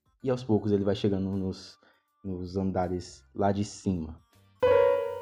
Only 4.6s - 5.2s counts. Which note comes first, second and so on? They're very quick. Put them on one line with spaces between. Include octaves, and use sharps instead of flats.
B4 C#5 A#4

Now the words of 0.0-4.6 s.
e aos poucos ele vai chegando nos, nos andares lá de cima.